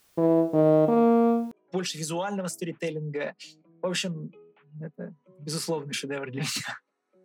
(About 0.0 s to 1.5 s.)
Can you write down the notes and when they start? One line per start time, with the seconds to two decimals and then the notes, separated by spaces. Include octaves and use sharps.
0.18 E3
0.53 D#3
0.88 A#3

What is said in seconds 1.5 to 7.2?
больше визуального сторителлинга. В общем, это безусловный шедевр для меня.